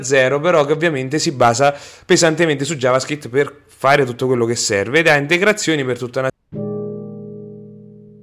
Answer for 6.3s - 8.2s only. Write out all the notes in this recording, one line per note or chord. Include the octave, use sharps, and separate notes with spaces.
A#2 D#3 G#3 E4 G4 D5